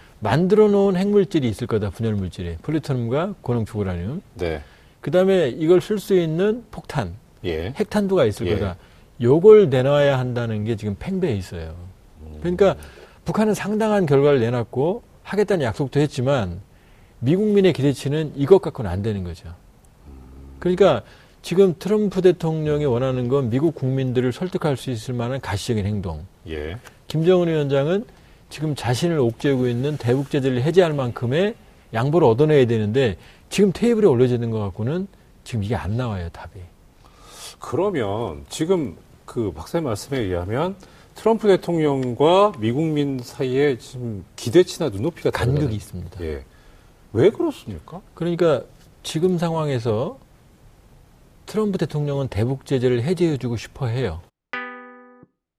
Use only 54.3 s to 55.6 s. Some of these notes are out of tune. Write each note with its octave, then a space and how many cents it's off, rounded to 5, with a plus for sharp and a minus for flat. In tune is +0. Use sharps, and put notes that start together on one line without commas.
B3 +0 G4 +0 B4 +30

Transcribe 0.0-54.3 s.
만들어 놓은 핵물질이 있을 거다. 분열 물질이 플루토늄과 고농축 우라늄. 네, 그다음에 이걸 쓸수 있는 폭탄, 예. 핵탄두가 있을 예. 거다. 요걸 내놔야 한다는 게 지금 팽배해 있어요. 그러니까 북한은 상당한 결과를 내놨고 하겠다는 약속도 했지만 미국민의 기대치는 이것 갖고는 안 되는 거죠. 그러니까 지금 트럼프 대통령이 원하는 건 미국 국민들을 설득할 수 있을 만한 가시적인 행동. 예. 김정은 위원장은 지금 자신을 옥죄고 있는 대북 제재를 해제할 만큼의 양보를 얻어내야 되는데 지금 테이블에 올려져 있는 것 갖고는 지금 이게 안 나와요 답이. 그러면 지금 그 박사님 말씀에 의하면 트럼프 대통령과 미국민 사이에 지금 기대치나 눈높이가 간극이 다르다는- 있습니다. 예. 왜 그렇습니까? 그러니까 지금 상황에서 트럼프 대통령은 대북 제재를 해제해주고 싶어 해요.